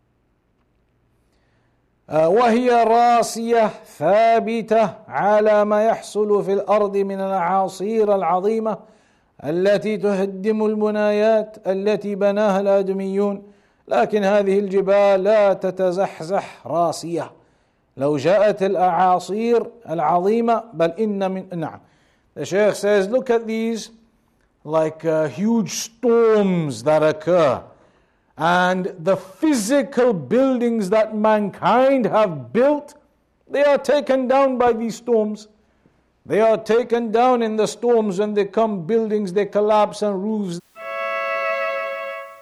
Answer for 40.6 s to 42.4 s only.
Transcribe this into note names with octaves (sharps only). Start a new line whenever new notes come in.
C#5 E5